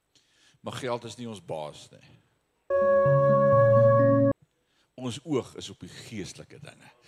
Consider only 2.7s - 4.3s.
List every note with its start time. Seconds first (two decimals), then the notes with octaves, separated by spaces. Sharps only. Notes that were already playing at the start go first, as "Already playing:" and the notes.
Already playing: F#4 C#5
2.82 G#3
3.05 C#3
3.29 G#3
3.52 A#2
3.77 A#3
3.99 C#4